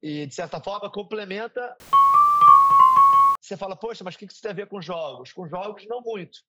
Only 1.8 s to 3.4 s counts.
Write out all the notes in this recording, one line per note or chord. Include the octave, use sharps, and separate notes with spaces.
C#6
D6
D6
C#6
C#6
C6
C#6
C#6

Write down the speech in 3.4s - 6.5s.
Você fala, poxa, mas o que isso tem a ver com jogos? Com jogos, não muito.